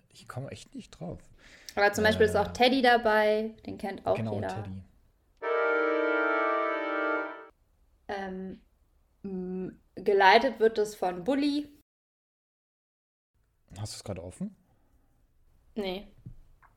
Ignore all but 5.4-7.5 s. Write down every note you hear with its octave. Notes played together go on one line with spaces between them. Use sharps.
D#4 E4 G4 A4 A#4 D5